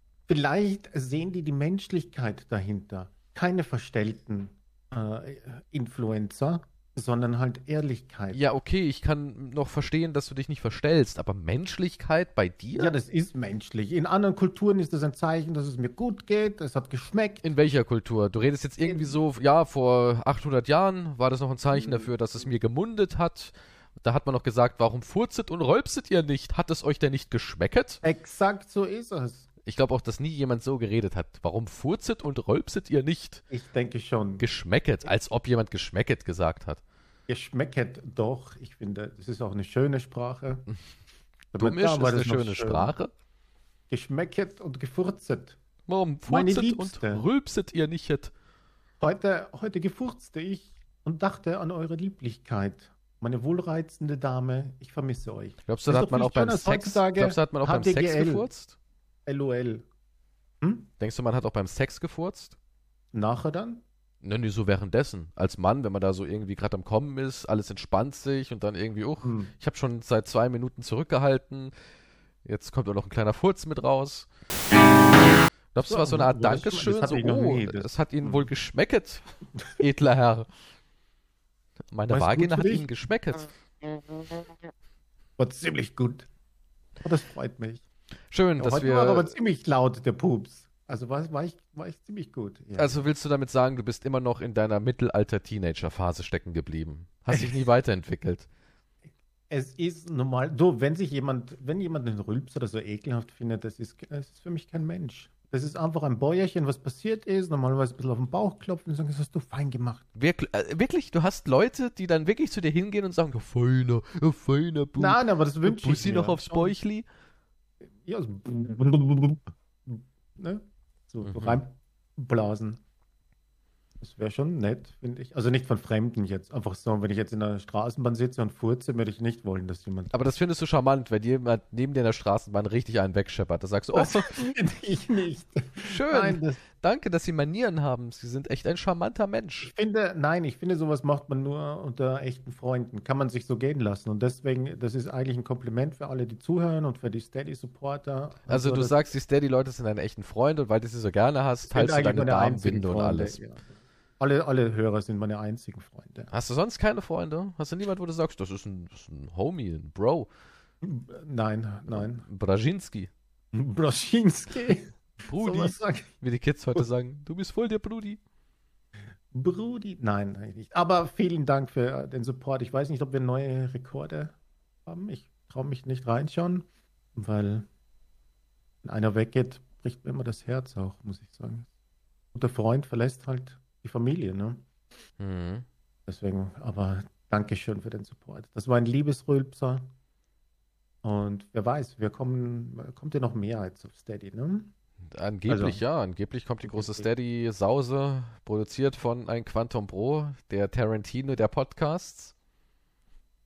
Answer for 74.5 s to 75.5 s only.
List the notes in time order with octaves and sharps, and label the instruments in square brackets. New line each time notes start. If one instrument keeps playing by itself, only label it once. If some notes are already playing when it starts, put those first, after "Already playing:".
[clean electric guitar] G#2 C3 G3
[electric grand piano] E2 C#3 E3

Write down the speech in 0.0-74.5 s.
Vielleicht sehen die die Menschlichkeit dahinter. Keine verstellten äh, Influencer, sondern halt Ehrlichkeit. Ja, okay, ich kann noch verstehen, dass du dich nicht verstellst, aber Menschlichkeit bei dir? Ja, das ist menschlich. In anderen Kulturen ist das ein Zeichen, dass es mir gut geht, es hat geschmeckt. In welcher Kultur? Du redest jetzt irgendwie so, ja, vor 800 Jahren war das noch ein Zeichen dafür, dass es mir gemundet hat. Da hat man noch gesagt, warum furzet und rolpset ihr nicht? Hat es euch denn nicht geschmecket? Exakt so ist es. Ich glaube auch, dass nie jemand so geredet hat. Warum furzet und rolpset ihr nicht? Ich denke schon. Geschmecket, als ob jemand geschmecket gesagt hat. Geschmecket doch. Ich finde, das ist auch eine schöne Sprache. Dumm ist, Da ist eine schöne schön. Sprache. Geschmecket und gefurzet. Warum furzet und rülpset ihr nicht? Heute, heute gefurzte ich und dachte an eure Lieblichkeit. Meine wohlreizende Dame, ich vermisse euch. Glaubst du, da hat man auch beim Sex, heutzutage glaubst du, hat man auch beim Sex HDGL. gefurzt? LOL. Denkst du, man hat auch beim Sex gefurzt? Nachher dann? Ne, nee, so währenddessen. Als Mann, wenn man da so irgendwie gerade am Kommen ist, alles entspannt sich und dann irgendwie, uch, Hm. ich habe schon seit zwei Minuten zurückgehalten. Jetzt kommt auch noch ein kleiner Furz mit raus.